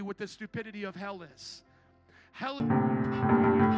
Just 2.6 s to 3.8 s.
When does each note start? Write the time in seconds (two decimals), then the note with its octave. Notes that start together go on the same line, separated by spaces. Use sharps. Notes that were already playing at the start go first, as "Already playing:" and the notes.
Already playing: A#2 D3
2.70 A2 C3
3.22 A2
3.29 G2 A#2
3.44 G2
3.59 A2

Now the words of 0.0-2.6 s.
what the stupidity of hell is. Hell